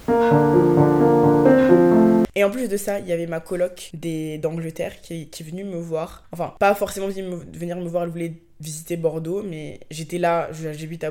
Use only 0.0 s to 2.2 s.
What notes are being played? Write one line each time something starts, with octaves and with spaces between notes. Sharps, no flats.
A#3
D3
F3
D3
A#3
D3
C4
F3
A3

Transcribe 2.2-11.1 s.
Et en plus de ça, il y avait ma coloc d'Angleterre qui, qui est venue me voir. Enfin, pas forcément venir me voir, elle voulait visiter Bordeaux, mais j'étais là, j'habite à